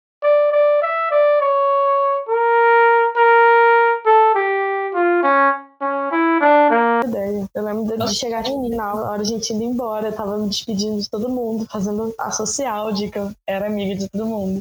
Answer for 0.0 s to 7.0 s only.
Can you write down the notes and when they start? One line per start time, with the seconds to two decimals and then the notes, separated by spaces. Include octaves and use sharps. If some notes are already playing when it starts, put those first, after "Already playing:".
0.23 D5
0.52 D5
0.82 E5
1.11 D5
1.41 C#5
2.29 A#4
3.17 A#4
4.06 A4
4.35 G4
4.94 F4
5.23 C#4
5.81 C#4
6.12 E4
6.41 D4
6.70 A#3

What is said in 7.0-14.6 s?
ideia. Eu lembro de chegar no final, a hora a gente indo embora, tava me despedindo de todo mundo, fazendo a social de que eu era amiga de todo mundo.